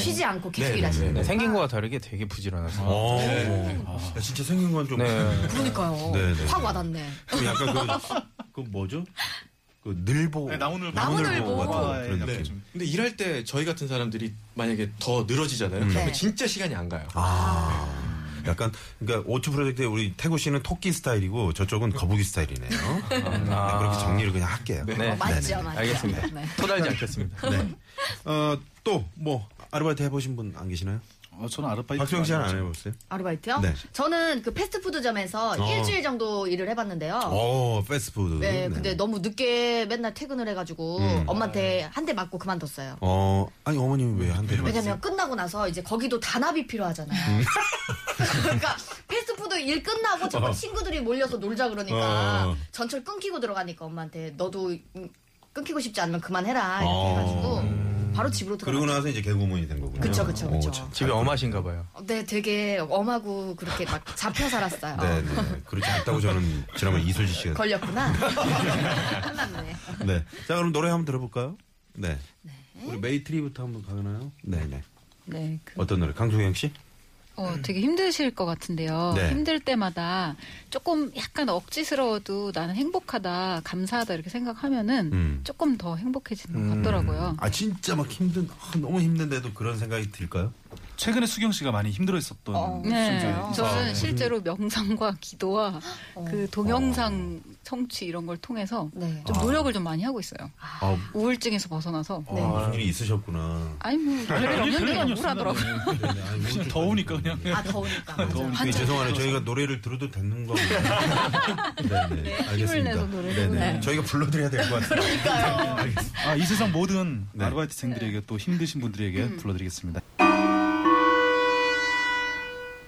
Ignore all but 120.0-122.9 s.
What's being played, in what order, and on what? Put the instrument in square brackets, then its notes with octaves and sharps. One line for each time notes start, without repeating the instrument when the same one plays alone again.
[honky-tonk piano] G2 D#4 D6 [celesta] E4 F#5 D#7
[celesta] E4 C#6 [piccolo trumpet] B4